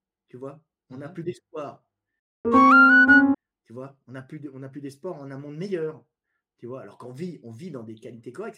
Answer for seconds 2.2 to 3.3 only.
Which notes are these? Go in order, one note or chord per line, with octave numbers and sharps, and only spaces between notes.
A#3
C4 C#6
F6
F#6
C#4 F#6